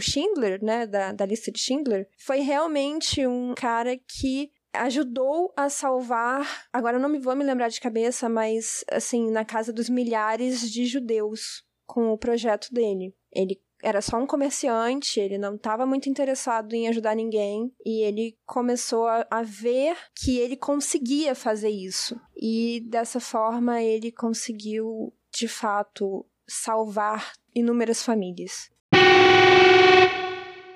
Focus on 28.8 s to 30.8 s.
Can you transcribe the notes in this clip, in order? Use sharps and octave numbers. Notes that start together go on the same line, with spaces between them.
F#4 G4